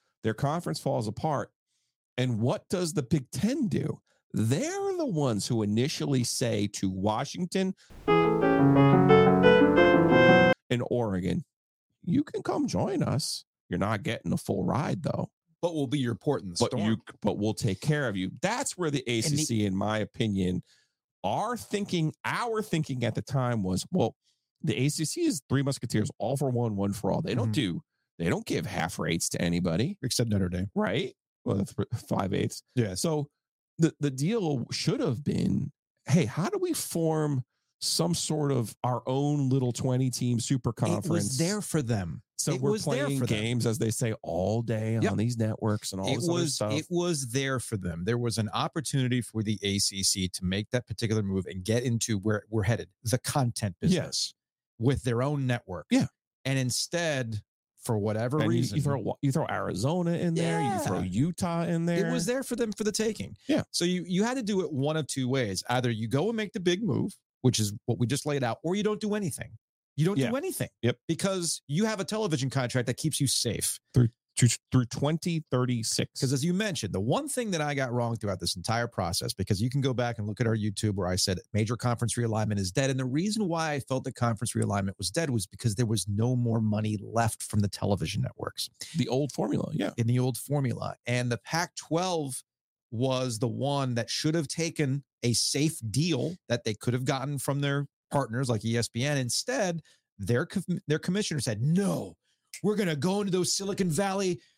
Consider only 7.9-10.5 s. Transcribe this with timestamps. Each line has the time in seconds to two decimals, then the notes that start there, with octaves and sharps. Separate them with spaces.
8.08 E3 G#4
8.25 A3
8.42 C#4 G4
8.59 C#3
8.75 C#3 G#4
8.93 F#3
9.09 F#2 A4
9.26 F#2
9.43 A3 B4
9.61 D4
9.77 F4 C5
9.94 E3
10.11 B2 C5
10.29 F#3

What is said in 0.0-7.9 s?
Their conference falls apart. And what does the Big Ten do? They're the ones who initially say to Washington